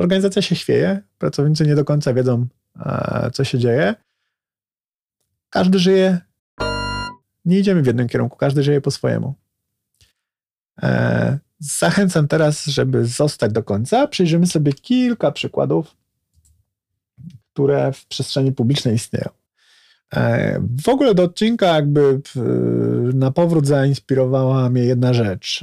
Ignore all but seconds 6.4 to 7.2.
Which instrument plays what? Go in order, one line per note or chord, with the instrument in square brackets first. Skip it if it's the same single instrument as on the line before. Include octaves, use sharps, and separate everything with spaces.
[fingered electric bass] G1 [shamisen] D4 A#4 D#5 [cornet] B5 [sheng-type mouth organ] F6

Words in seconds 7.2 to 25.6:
nie idziemy w jednym kierunku, każdy żyje po swojemu. E, zachęcam teraz, żeby zostać do końca. Przyjrzymy sobie kilka przykładów, które w przestrzeni publicznej istnieją. E, w ogóle do odcinka jakby na powrót zainspirowała mnie jedna rzecz.